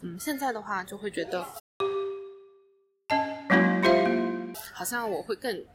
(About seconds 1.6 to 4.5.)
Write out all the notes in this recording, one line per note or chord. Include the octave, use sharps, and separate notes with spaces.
G4
C#4 D#5 A5
F#3 G#3 A#3 C#4 E4 F#4
E4 F4 G4 C5 E5 F5
A#3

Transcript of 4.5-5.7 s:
好像我会更。